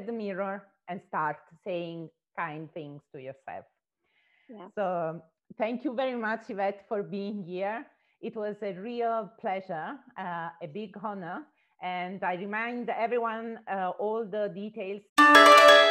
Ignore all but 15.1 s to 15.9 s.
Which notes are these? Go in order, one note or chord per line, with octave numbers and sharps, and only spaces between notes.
D4
G#4 E5
D5
D4
E5
G#4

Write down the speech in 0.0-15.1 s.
the mirror and start saying kind things to yourself. Yeah. So thank you very much, Yvette, for being here. It was a real pleasure, uh, a big honor. And I remind everyone, uh, all the details